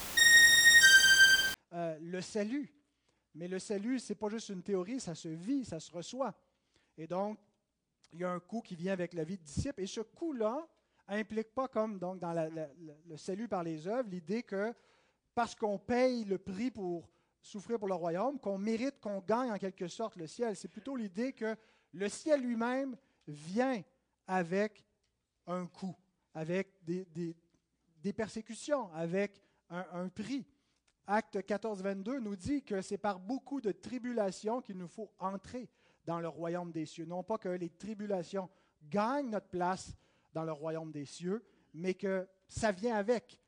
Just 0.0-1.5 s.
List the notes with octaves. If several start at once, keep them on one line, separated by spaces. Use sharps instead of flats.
A#6
G6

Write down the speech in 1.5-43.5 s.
euh, le salut, mais le salut, ce n'est pas juste une théorie, ça se vit, ça se reçoit. Et donc, il y a un coût qui vient avec la vie de disciple, et ce coût-là implique pas, comme dans le salut par les œuvres, l'idée que parce qu'on paye le prix pour souffrir pour le royaume, qu'on mérite, qu'on gagne en quelque sorte le ciel. C'est plutôt l'idée que le ciel lui-même vient avec un coût avec des, persécutions, avec un, prix. Acte 14, 22 nous dit que c'est par beaucoup de tribulations qu'il nous faut entrer dans le royaume des cieux. Non pas que les tribulations gagnent notre place dans le royaume des cieux, mais que ça vient avec.